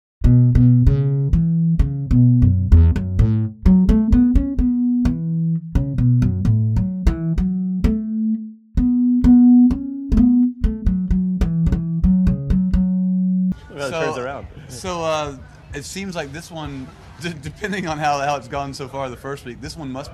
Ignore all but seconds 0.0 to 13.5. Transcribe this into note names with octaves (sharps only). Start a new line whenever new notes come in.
B2
B2
C#3
E3
C#3
B2
F#2
E2
F#2
A2
F#3
A3
B3
C#4
B3
E3
C#3
B2
F#2
A2
F#3
E3
F#3
A3
B3
B3
C#4
A3
B3
A3
F#3
F#3
E3
C#3
E3
F#3
C#3
F#3
F#3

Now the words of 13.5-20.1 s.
Well, it turns around. So uh, it seems like this one, d- depending on how, how it's gone so far the first week, this one must